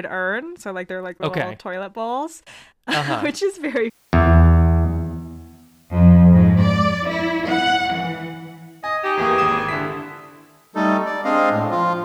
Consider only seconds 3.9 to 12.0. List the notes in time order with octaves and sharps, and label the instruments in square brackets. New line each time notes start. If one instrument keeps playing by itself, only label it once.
[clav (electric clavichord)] E2
[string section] F2
G#2
D5
E4
F#5
E3
[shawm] D#5 [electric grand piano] G#5
[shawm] D#4 [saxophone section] G4
[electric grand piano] E2 E3 A#3 [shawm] G#4
[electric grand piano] G#1 D#6 E7
[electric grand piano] D3 B6 [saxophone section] E4
[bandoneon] G3 A3 D#4 A4
D5
G#3 C4 D4 D#5 F5
A2
F3 F4